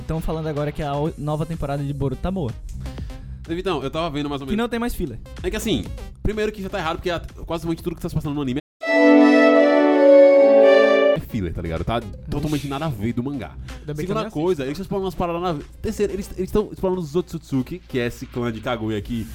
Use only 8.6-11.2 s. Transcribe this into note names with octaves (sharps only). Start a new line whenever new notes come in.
B3 D4 A4 E5
E5
D4 F#4 A4 D5
C#5
A3 C#4 G4
D5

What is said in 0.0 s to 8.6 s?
Estão falando agora que a nova temporada de Boruto tá boa. Então, eu tava vendo mais ou Que menos. não tem mais filler. É que assim, primeiro que já tá errado, porque a- quase tudo que tá se passando no anime